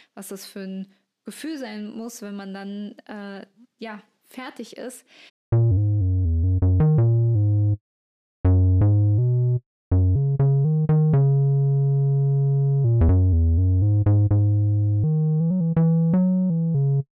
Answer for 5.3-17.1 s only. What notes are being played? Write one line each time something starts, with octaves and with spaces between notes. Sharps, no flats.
A#2
F#2
G#2
F#2
E2
F#2
F#2
D#3
A#2
G#2
F#2
G#2
B2
F#2
C#3
C#3
D#3
D#3
C#3
A#2
E2
F#2
E2
F#2
G#2
G#2
G#2
D#3
E3
F#3
E3
E3
F#3
E3
C#3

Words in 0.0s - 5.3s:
was das für ein Gefühl sein muss, wenn man dann äh, ja fertig ist,